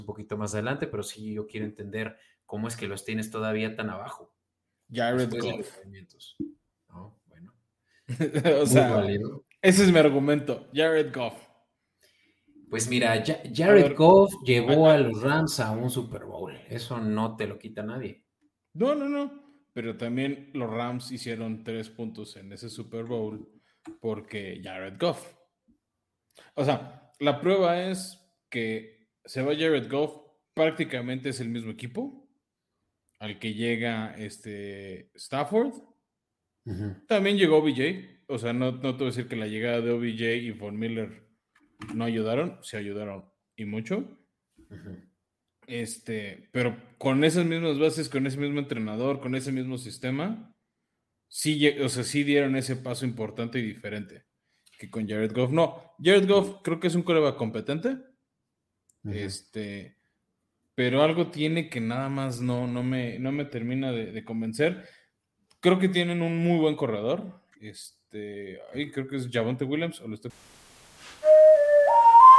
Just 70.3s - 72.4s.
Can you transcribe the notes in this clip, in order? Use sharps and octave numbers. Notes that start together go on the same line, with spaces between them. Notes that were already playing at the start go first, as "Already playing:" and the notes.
D#5
D5
A#5
C6